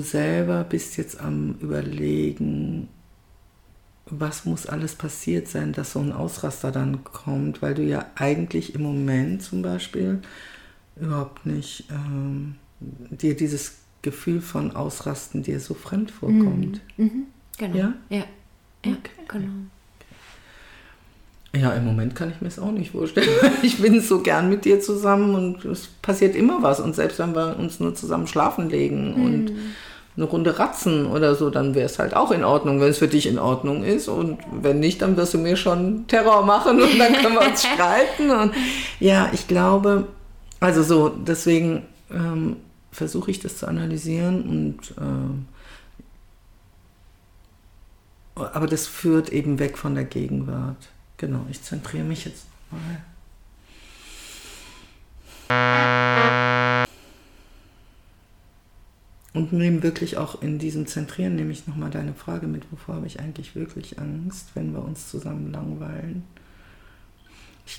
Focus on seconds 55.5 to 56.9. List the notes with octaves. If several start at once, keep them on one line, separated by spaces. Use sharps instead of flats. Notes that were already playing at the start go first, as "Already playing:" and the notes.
Already playing: B2
C#4
A#3